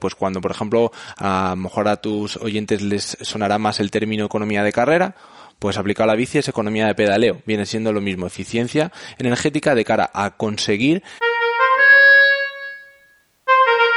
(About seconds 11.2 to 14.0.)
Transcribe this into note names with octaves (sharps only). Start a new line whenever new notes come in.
A#4
A#4
C5
C#5
C5
A#4
A#4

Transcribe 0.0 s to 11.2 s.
Pues cuando, por ejemplo, a lo mejor a tus oyentes les sonará más el término economía de carrera, pues aplicado a la bici es economía de pedaleo. Viene siendo lo mismo, eficiencia energética de cara a conseguir